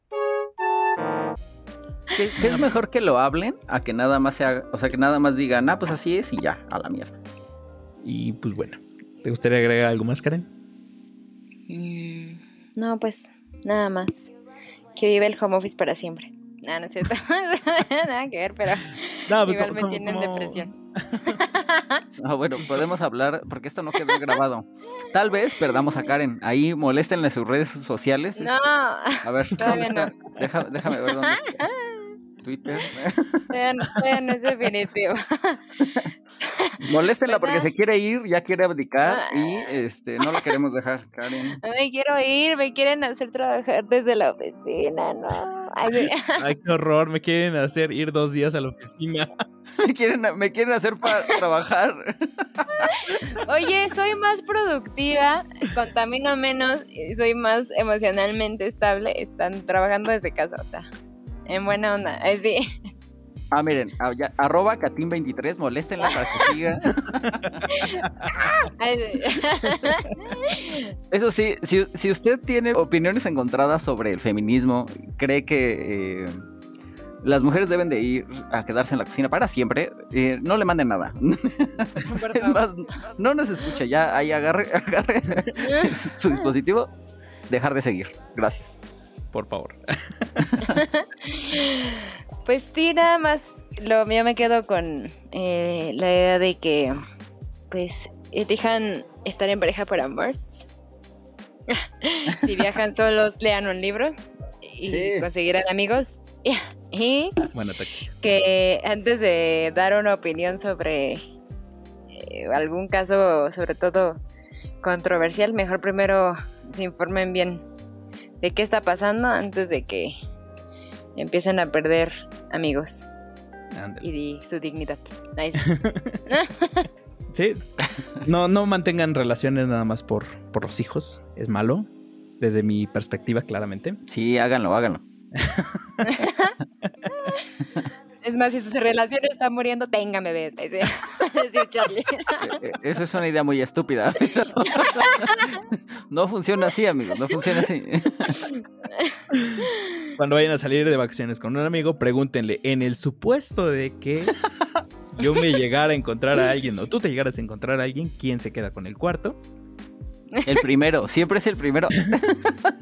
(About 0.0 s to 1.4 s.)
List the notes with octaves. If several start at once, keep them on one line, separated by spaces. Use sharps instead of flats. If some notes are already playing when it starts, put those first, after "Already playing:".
G#4 C#5
F#4 G#4 A5
A2 D#3 F3 A#3 B3